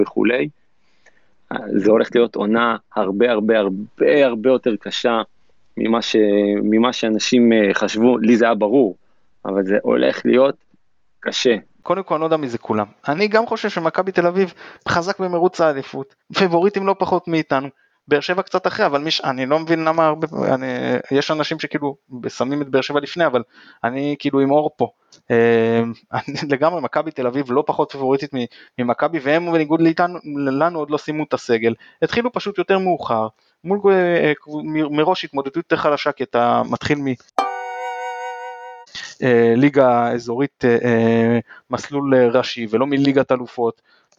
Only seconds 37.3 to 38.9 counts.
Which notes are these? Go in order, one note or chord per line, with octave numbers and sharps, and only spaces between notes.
G4 B4 F#5 A#5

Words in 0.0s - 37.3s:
וכולי. זה הולך להיות עונה הרבה הרבה הרבה הרבה יותר קשה ממה, ש- ממה שאנשים uh, חשבו, לי זה היה ברור, אבל זה הולך להיות קשה. קודם כל אני לא יודע מי זה כולם. אני גם חושב שמכבי תל אביב חזק במרוץ האליפות, פבוריטים לא פחות מאיתנו. באר שבע קצת אחרי אבל מיש, אני לא מבין למה הרבה אני, יש אנשים שכאילו שמים את באר שבע לפני אבל אני כאילו עם אור פה אה, אני לגמרי מכבי תל אביב לא פחות פבוריטית ממכבי והם בניגוד לנו עוד לא סיימו את הסגל התחילו פשוט יותר מאוחר מול אה, מראש התמודדות יותר חלשה כי אתה מתחיל